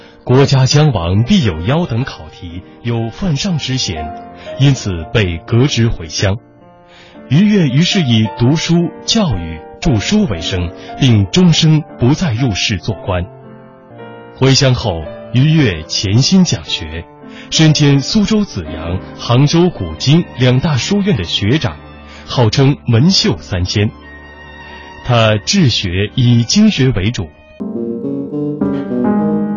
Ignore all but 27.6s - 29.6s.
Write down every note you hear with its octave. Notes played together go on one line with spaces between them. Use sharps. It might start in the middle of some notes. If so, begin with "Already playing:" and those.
Already playing: G3 A3 A#3 C4
A#2
C#3
D3
C#3 G3
B2
G#3
D#3